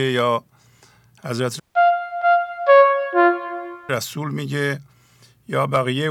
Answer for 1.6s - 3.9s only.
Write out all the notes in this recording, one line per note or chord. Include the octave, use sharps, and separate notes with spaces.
F5
F5
C#5
F4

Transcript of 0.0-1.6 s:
یا حضرت